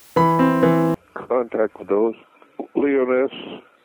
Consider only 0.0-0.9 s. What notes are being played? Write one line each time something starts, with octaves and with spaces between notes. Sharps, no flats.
E3 B5
C4
E3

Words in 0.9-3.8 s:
contact with those. Lyonesse,